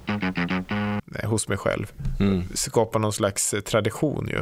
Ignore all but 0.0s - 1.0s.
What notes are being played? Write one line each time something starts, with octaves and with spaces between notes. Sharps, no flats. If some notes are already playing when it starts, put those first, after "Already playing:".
G#2
F#2
F2
F#2
G#2